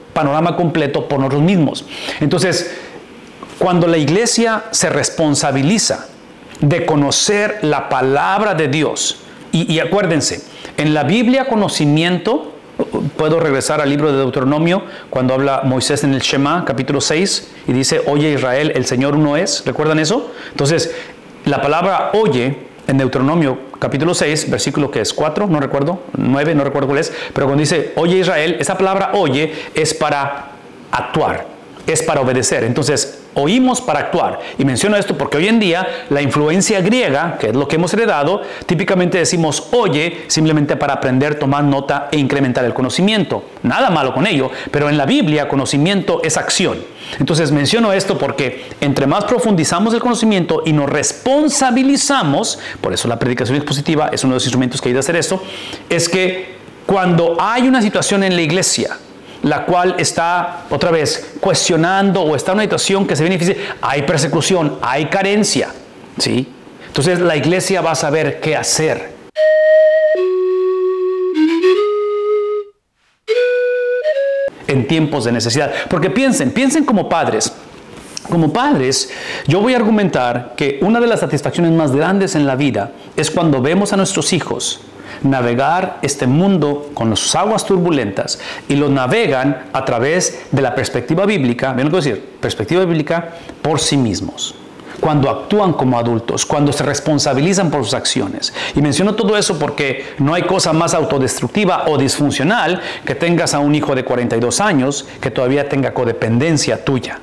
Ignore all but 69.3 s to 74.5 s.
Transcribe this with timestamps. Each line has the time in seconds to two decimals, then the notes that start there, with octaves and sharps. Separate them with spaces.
69.36 D#5
70.16 F#4
71.34 D#4
71.47 E4
71.61 F#4
71.75 G#4
73.28 A4
73.34 B4
74.03 D#5
74.14 C#5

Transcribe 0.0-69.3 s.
panorama completo por nosotros mismos. Entonces, cuando la iglesia se responsabiliza de conocer la palabra de Dios, y, acuérdense, en la Biblia conocimiento Puedo regresar al libro de Deuteronomio cuando habla Moisés en el Shema, capítulo 6, y dice, oye Israel, el Señor uno es. ¿Recuerdan eso? Entonces, la palabra oye en Deuteronomio capítulo 6, versículo que es 4, no recuerdo, 9, no recuerdo cuál es, pero cuando dice, oye Israel, esa palabra oye es para actuar, es para obedecer. Entonces, oímos para actuar. Y menciono esto porque hoy en día la influencia griega, que es lo que hemos heredado, típicamente decimos oye simplemente para aprender, tomar nota e incrementar el conocimiento. Nada malo con ello, pero en la Biblia conocimiento es acción. Entonces menciono esto porque entre más profundizamos el conocimiento y nos responsabilizamos, por eso la predicación expositiva es uno de los instrumentos que ayuda a hacer esto, es que cuando hay una situación en la iglesia, la cual está otra vez cuestionando o está en una situación que se beneficia, hay persecución, hay carencia, ¿sí? Entonces la iglesia va a saber qué hacer